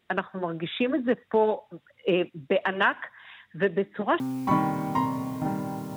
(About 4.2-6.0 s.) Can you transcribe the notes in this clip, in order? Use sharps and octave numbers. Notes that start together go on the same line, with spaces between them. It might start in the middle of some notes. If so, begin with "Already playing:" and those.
Already playing: C3
D#3 G3 B5 C#6
C3 A#5 C6
D#3 G3